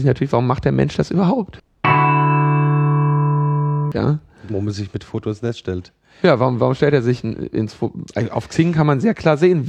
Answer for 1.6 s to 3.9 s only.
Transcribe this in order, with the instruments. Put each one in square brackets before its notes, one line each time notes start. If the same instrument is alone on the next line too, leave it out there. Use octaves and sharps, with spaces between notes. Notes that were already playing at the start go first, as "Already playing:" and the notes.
[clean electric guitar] D3 E4 F#4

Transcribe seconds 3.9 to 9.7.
Ja? Warum man sich mit Fotos ins Netz stellt. Ja, warum, warum stellt er sich ins auf Xing kann man sehr klar sehen,